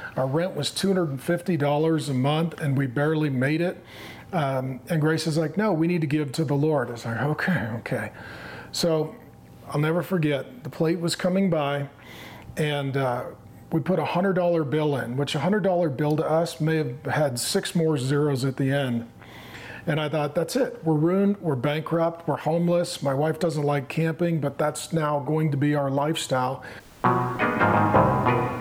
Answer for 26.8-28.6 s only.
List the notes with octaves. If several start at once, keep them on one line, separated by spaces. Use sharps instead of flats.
B2 F3 F#3
A#3 B3 D4 G#4 D#5 F#5
G#2 F3 A#3 C4 F4 C5
G#2 D#3
C2 F#2 A2 D#3 E3
B2 F4 A#4 B4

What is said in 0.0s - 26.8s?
Our rent was $250 a month and we barely made it. Um, and Grace is like, no, we need to give to the Lord. I was like, okay, okay. So I'll never forget, the plate was coming by and uh, we put a $100 bill in, which a $100 bill to us may have had six more zeros at the end. And I thought, that's it. We're ruined. We're bankrupt. We're homeless. My wife doesn't like camping, but that's now going to be our lifestyle